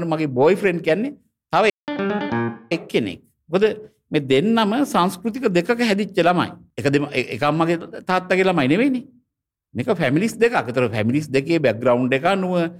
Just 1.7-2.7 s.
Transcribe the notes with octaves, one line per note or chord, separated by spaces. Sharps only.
D4
G3
G#3
D4
A#2